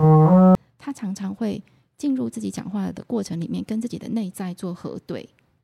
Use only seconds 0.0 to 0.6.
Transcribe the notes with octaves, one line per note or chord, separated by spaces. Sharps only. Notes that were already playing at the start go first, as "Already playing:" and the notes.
Already playing: D#3
F#3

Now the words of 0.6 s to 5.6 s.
他常常会。进入自己讲话的过程里面，跟自己的内在做核对。